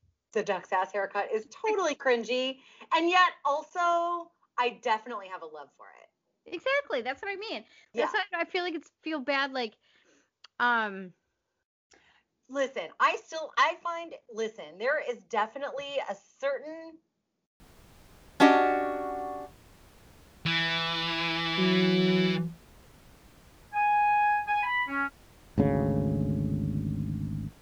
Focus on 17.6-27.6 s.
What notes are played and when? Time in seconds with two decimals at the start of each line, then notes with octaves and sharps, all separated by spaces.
18.40 C#4 D4 F#4 G4 D#5
20.46 E3
21.58 F#3
23.73 G#5
24.46 G#5
24.63 B5
24.87 C#4
25.58 G#1 D2 C#3